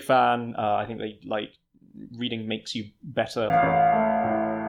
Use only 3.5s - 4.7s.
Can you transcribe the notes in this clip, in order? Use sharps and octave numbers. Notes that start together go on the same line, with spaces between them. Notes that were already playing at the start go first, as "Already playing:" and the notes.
Already playing: A1 F5
A1
A3
A2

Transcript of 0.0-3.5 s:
fan. Uh, I think they like reading makes you better.